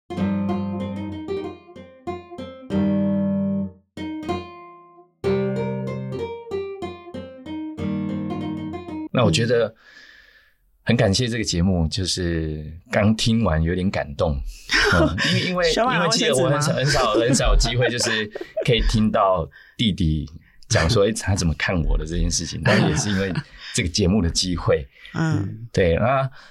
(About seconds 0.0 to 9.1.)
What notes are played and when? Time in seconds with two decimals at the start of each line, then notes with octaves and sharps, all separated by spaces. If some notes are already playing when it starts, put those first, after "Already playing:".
0.10 F4
0.17 G2 F3 C4 D#4
0.49 F4
0.80 C4
0.96 D#4
1.12 D#4
1.28 G4
1.36 D#4
1.44 F4
1.76 C4
2.07 F4
2.38 C4
2.70 G2 D#3 G3 D#4
3.97 D#4
4.23 D#4
4.29 F4
5.24 C3 G3 C4 G4
5.56 A#4
5.87 C5
6.12 G4
6.19 A#4
6.51 G4
6.82 F4
7.14 C4
7.46 D#4
7.77 G2 D#3 A#3
8.09 C4
8.30 F4
8.41 D#4
8.57 D#4
8.73 F4
8.88 D#4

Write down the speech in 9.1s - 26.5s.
那我觉得很感谢这个节目，就是刚听完有点感动，嗯、因为因为因为记得我很少很少很少有机会，就是可以听到弟弟讲说，哎，他怎么看我的这件事情。但也是因为这个节目的机会，嗯，对啊。